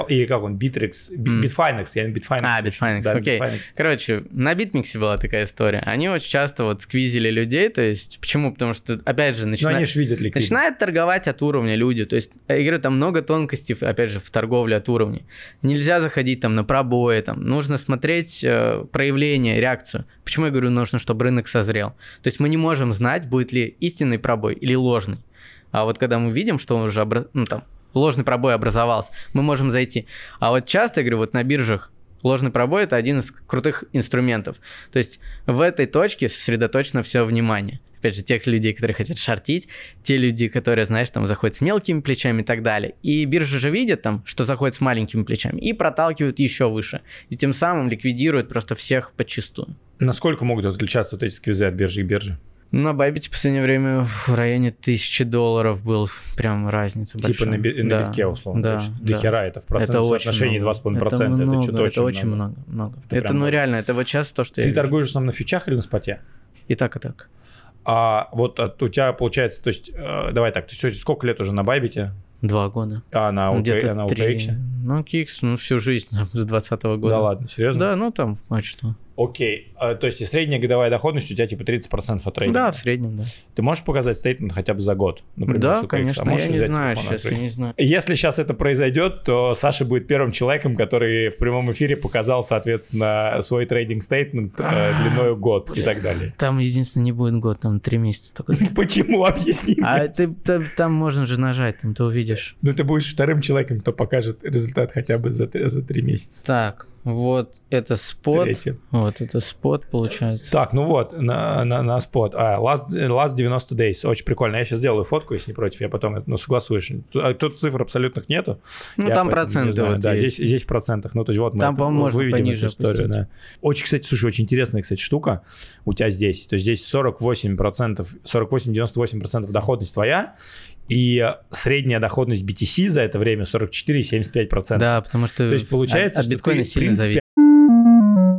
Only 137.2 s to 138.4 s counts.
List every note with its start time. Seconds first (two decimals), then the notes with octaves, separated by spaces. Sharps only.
137.37 D4
137.68 A#3
137.85 A#3
138.00 G#3
138.16 F#3